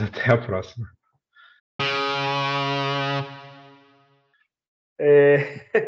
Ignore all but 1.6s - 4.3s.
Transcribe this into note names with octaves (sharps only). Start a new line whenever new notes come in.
C#3